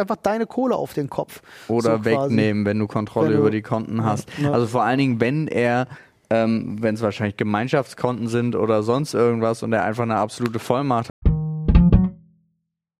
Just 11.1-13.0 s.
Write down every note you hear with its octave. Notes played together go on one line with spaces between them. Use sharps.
D#3
E3
F3
F#3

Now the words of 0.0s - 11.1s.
einfach deine Kohle auf den Kopf. Oder So quasi. wegnehmen, wenn du Kontrolle Wenn du- über die Konten hast. ja. Also vor allen Dingen, wenn er, ähm, wenn es wahrscheinlich Gemeinschaftskonten sind oder sonst irgendwas und er einfach eine absolute Vollmacht